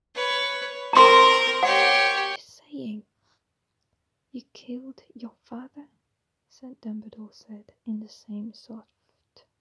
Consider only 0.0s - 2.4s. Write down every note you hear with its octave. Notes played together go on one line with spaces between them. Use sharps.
B4 C#5
C4 A#4 A#5 C6
G4 C#5 F#5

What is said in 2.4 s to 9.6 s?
saying? You killed your father? said Dumbledore said in the same soft